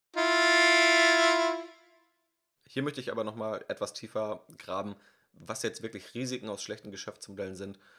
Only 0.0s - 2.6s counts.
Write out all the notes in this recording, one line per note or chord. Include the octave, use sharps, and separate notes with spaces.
E4 F4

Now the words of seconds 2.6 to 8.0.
Hier möchte ich aber nochmal etwas tiefer graben, was jetzt wirklich Risiken aus schlechten Geschäftsmodellen sind